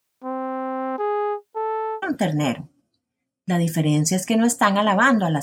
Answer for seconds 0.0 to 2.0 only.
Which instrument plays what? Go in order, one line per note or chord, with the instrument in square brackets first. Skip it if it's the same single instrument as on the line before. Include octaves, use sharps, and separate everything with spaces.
[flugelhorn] C4
G#4
A4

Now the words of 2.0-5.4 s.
un ternero? La diferencia es que no están alabando a la